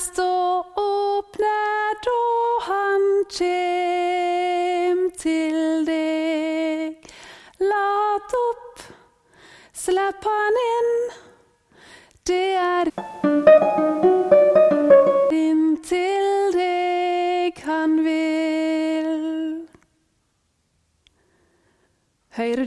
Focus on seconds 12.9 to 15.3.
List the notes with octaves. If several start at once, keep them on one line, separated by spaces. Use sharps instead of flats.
A5
D4
D#5
G#5
D#4
F#4
D5
D#5
D4
C#5
C#5